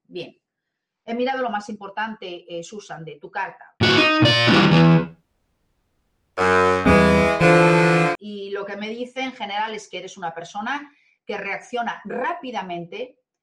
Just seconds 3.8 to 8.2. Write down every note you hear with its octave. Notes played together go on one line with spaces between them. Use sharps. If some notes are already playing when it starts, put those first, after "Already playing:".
A2 F#4
D#4
A#2 D5
E3 G3 G#3 B3 D#4 F#4
E2 E3 B3
F#2
E2 E3 G3 G#3 C4
D3 E3 F3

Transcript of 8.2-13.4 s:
Y lo que me dice en general es que eres una persona que reacciona rápidamente